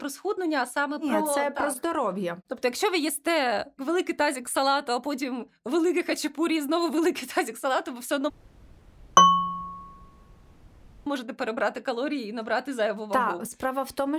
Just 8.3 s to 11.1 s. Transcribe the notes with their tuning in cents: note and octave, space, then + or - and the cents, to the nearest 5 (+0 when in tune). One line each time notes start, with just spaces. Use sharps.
C#6 -10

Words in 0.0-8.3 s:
про схуднення, а саме Ні, про це так. про здоров'я. Тобто, якщо ви їсте великий тазик салату, а потім потім великий хачапурі і знову великий тазик салату, ви все одно